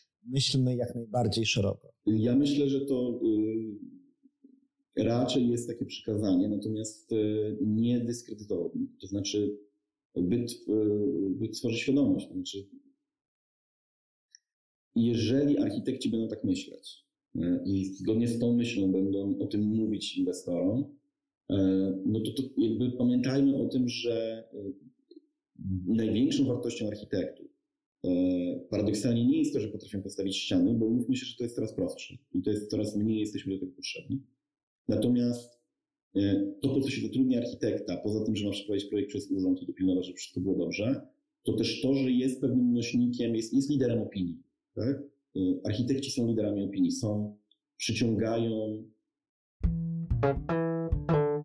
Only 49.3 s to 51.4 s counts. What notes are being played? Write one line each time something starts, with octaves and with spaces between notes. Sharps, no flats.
E3
A#2
C#3
D3
E3
D3
E3
D3